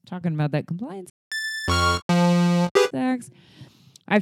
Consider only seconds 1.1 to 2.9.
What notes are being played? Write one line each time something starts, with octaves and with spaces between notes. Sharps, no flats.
A6
F2 C#6 F6
F3
G4 G#4 B4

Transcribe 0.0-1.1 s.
talking about that compliance